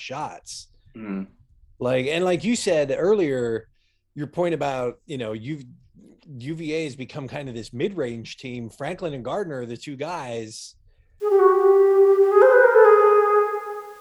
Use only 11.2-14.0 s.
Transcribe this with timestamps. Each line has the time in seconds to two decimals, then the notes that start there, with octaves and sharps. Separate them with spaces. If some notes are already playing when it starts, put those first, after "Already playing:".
11.22 G#4
11.30 G4
11.39 F#4
11.49 G4
12.21 G4
12.32 G#4
12.42 C5
12.53 B4
12.63 A#4
12.75 A4
12.85 G#4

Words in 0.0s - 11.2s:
shots. mm, Like, and like you said earlier, your point about you know you UVA has become kind of this mid-range team. Franklin and Gardner are the two guys